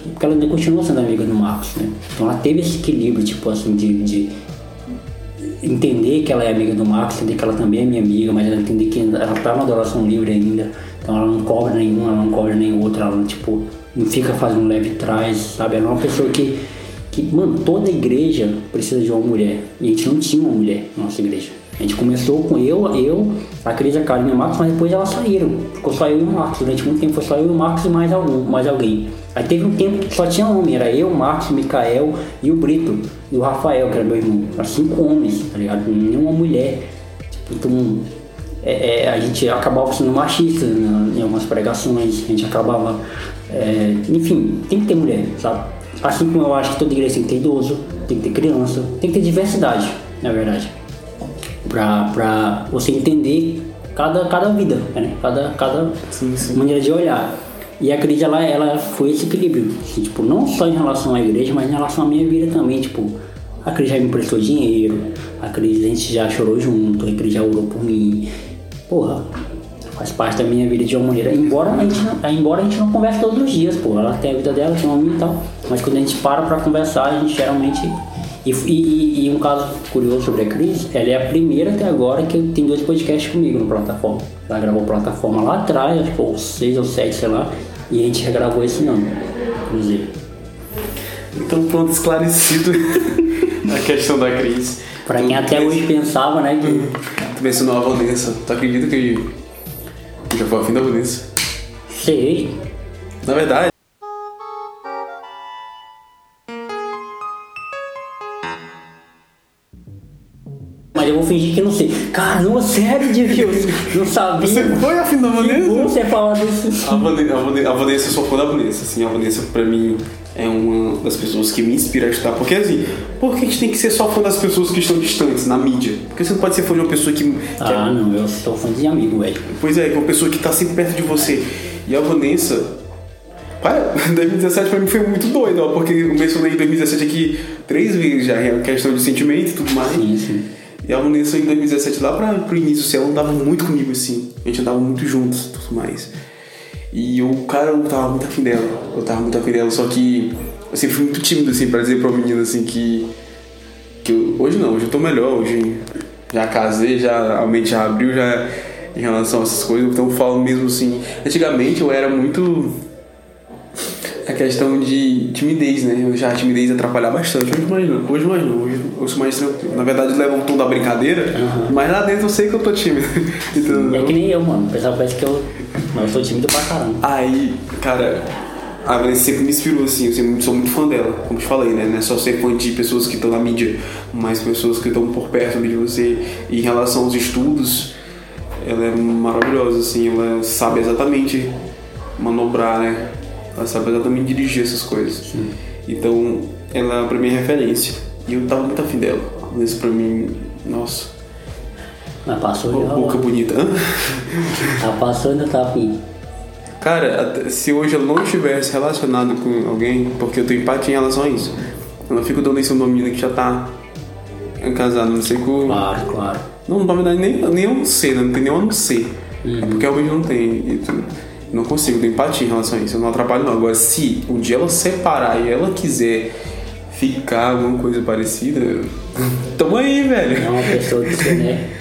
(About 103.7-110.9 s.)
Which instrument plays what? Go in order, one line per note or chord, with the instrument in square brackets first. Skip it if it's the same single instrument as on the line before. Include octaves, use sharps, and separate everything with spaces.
[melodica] G#4
G#4 A4 C#6
C#4 G4 A#4 A#5
F5
A5 B5
[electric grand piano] A#3
G#4
C6
D#6
E7
C#5
C6
G#4
E2
[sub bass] A#1
G2
G1
D#1
F1
C#3
F2
F#1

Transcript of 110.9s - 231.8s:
Mas eu vou fingir que não sei. Cara, não, sério, Deus. Não sabia. Você foi afim da Vanessa? Como você fala disso? A Vanessa, a a Vanessa só foi da Vanessa, assim. A Vanessa, pra mim, é uma das pessoas que me inspira a estudar. Porque, assim, por que a gente tem que ser só fã das pessoas que estão distantes na mídia? Porque você não pode ser fã de uma pessoa que. que ah, é... não, eu sou fã de amigo, velho. Pois é, uma pessoa que tá sempre perto de você. E a Vanessa, Pai, 2017 pra mim foi muito doido, ó, porque eu mencionei 2017 aqui três vezes já, é questão de sentimento e tudo mais. Sim, sim. E a Vanessa em 2017, lá pra, pro início, assim, ela andava muito comigo, assim. A gente andava muito juntos e tudo mais. E o cara, eu tava muito afim dela. Eu tava muito afim dela, só que eu sempre fui muito tímido, assim, pra dizer pra uma menina, assim, que... que eu, hoje não, hoje eu tô melhor, hoje já casei, já a mente já abriu, já em relação a essas coisas. Então eu falo mesmo assim... Antigamente eu era muito a questão de timidez, né? Eu já a timidez atrapalhar bastante. Hoje mais não, hoje mais não. Hoje eu sou mais tranquilo. Na verdade, leva um tom da brincadeira, uhum. mas lá dentro eu sei que eu tô tímido. então, é que nem eu, mano. O pessoal parece que eu. Mas eu sou tímido pra caramba. Aí, cara, a Vanessa sempre me inspirou, assim. Eu sempre sou muito fã dela, como te falei, né? Não é só ser fã de pessoas que estão na mídia, mas pessoas que estão por perto de você. E em relação aos estudos, ela é maravilhosa, assim. Ela sabe exatamente manobrar, né? Ela sabe exatamente dirigir essas coisas. Sim. Então, ela pra mim é referência. E eu tava muito afim dela. Isso pra mim, nossa. Mas passou já. Boca bonita. Ela passou e ainda tá afim. Cara, se hoje ela não estivesse relacionado com alguém, porque eu tenho empatia em relação a isso, eu não fico dando isso uma menina que já tá casada, não sei com. Claro, claro. Não, na verdade, nem, nem eu não sei, não tem nem eu não sei. Uhum. É porque realmente não tem. E, não consigo ter empatia em relação a isso, eu não atrapalho não. Agora, se um dia ela separar e ela quiser ficar alguma coisa parecida, tamo aí, velho. É uma pessoa que você, né?